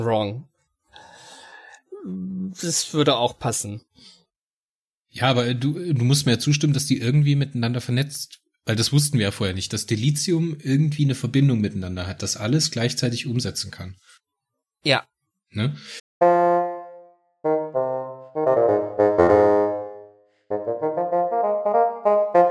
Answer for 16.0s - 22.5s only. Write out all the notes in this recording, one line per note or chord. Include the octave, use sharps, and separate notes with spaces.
F3
D#3
C3
D#3
C3
A#2
G#2
G#2
F2
G#2
G#2
A#2
D#3
F3
F3
A#3
G#3
G#3
A#3
G#3
F3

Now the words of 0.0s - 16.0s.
Wrong. Das würde auch passen. Ja, aber du, du musst mir ja zustimmen, dass die irgendwie miteinander vernetzt, weil das wussten wir ja vorher nicht, dass Delizium irgendwie eine Verbindung miteinander hat, das alles gleichzeitig umsetzen kann. Ja. Ne?